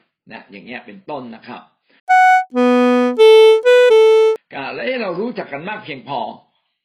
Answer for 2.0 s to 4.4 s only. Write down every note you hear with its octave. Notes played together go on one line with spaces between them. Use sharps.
F#5
B3
A4
B4
A4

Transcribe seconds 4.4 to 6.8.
แล้วเรารู้จักกันมากเพียงพอ